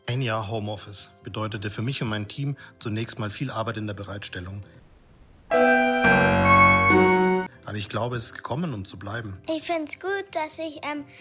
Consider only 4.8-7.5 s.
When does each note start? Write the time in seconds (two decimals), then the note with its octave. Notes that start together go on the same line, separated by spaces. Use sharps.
5.51 B3 E5 G5
6.04 F#1
6.44 C#6
6.90 F#3 F#5